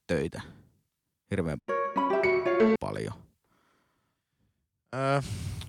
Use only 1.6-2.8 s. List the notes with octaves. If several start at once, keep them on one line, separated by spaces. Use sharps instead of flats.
A#4 C#5
C#4 B5
G4 E5
F#4 E5 C#7
F4 C#5 F5
A3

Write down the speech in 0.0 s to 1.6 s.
töitä hirveän